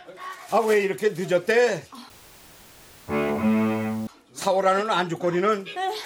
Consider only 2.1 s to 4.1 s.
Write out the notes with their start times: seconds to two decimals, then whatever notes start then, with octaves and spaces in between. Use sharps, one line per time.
3.09 D2
3.39 A2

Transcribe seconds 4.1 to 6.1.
사오라는 안주거리는? 네,